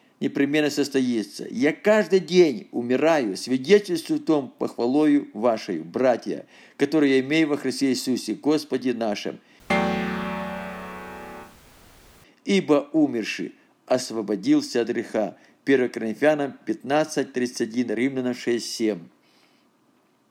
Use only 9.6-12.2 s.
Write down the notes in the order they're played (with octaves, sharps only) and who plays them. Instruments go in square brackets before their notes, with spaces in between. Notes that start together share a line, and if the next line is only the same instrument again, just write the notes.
[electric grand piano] E2 F#3 A3 D5 G5 C7